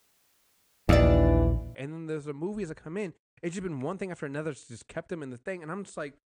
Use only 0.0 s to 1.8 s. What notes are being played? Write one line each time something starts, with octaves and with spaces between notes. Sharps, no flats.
A#1 D#2 E3 D4 F4 D5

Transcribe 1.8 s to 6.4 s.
And then there's the movies that come in. It's just been one thing after another. It's just kept them in the thing. And I'm just like,